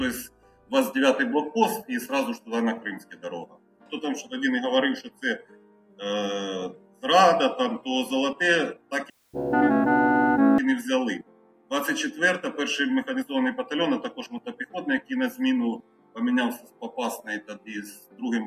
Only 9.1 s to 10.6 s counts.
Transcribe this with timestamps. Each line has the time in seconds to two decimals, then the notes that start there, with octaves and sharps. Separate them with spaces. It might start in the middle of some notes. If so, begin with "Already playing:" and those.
9.34 C#2 B2
9.51 B3 D4
9.62 D4
9.68 A3 C#4
9.84 C#2 B2 B3 D4
10.36 C#3 E3 A3 C#4